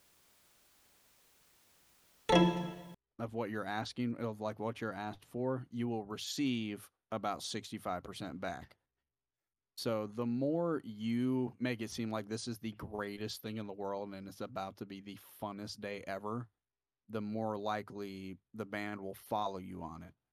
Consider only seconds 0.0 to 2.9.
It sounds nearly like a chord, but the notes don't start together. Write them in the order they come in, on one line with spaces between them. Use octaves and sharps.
A4 F3 E4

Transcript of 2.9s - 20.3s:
of what you're asking, of like what you're asked for, you will receive about sixty five percent back. So the more you make it seem like this is the greatest thing in the world and it's about to be the funnest day ever, the more likely the band will follow you on it.